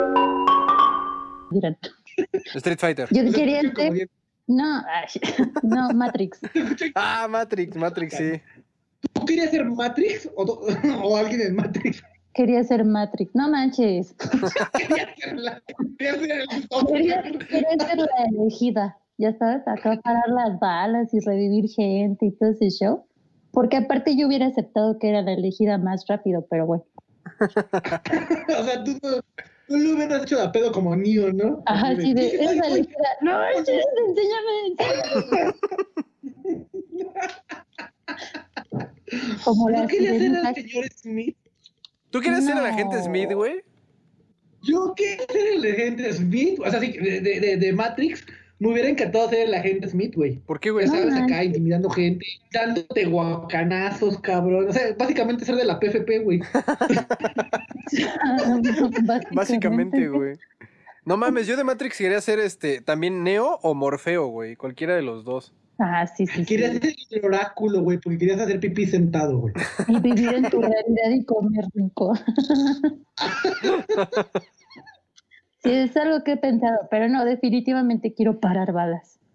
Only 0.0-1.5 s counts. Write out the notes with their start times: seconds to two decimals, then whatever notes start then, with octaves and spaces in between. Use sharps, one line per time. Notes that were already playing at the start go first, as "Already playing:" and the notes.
Already playing: C#4 F#4 A#4 C#5
0.16 B5
0.47 C#6
0.68 D6
0.79 C#6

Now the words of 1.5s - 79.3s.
dirán. Street Fighter. Yo quería bien- no, ay, no, Matrix. Ah, Matrix, Matrix, sí. ¿Tú querías ser Matrix o, o alguien en Matrix? Quería ser Matrix. No manches. Quería ser la. Quería ser el. Quería, quería ser la elegida. Ya sabes, acá parar las balas y revivir gente y todo ese show. Porque aparte yo hubiera aceptado que era la elegida más rápido, pero bueno. O sea, tú no, no lo hubieras hecho de a pedo como Neo, ¿no? Ajá, sí, de, "Ay, eres la ay, elegida. No enséñame, enséñame. Como la ¿No quería ser el señor Smith? ¿Tú quieres ser el agente Smith, güey? Yo quería ser el agente Smith. O sea, sí, de, de, de- de Matrix. Me hubiera encantado ser el agente Smith, güey. ¿Por qué, güey? Ya sabes, No, acá intimidando gente, dándote guacanazos, cabrón. O sea, básicamente ser de la PFP, güey. Básicamente, güey. No mames, yo de Matrix quería ser este, también Neo o Morfeo, güey. Cualquiera de los dos. Ah, sí, sí, sí. Querías ser el oráculo, güey, porque querías hacer pipí sentado, güey. Y vivir en tu realidad y comer rico. Sí, es algo que he pensado, pero no, definitivamente quiero parar balas.